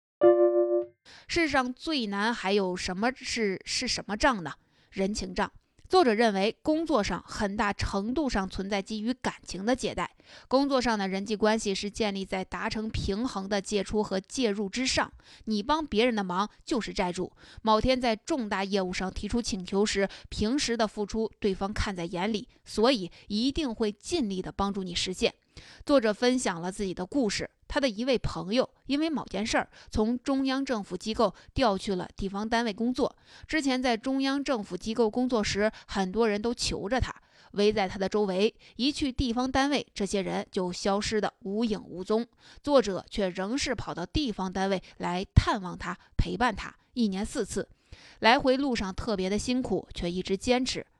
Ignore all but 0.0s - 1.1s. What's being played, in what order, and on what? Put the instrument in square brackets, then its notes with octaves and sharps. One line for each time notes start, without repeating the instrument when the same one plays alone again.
[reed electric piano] F4 D5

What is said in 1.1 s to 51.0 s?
世上最难还有什么是是什么账呢？人情账。作者认为，工作上很大程度上存在基于感情的借贷。工作上的人际关系是建立在达成平衡的借出和介入之上。你帮别人的忙就是债主。某天在重大业务上提出请求时，平时的付出对方看在眼里，所以一定会尽力的帮助你实现。作者分享了自己的故事。他的一位朋友因为某件事儿，从中央政府机构调去了地方单位工作。之前在中央政府机构工作时，很多人都求着他，围在他的周围。一去地方单位，这些人就消失得无影无踪。作者却仍是跑到地方单位来探望他，陪伴他，一年四次，来回路上特别的辛苦，却一直坚持。